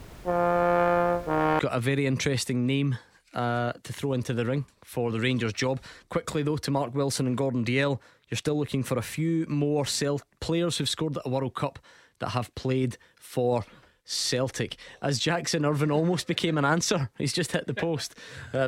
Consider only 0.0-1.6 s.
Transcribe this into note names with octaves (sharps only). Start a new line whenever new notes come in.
F3
D#3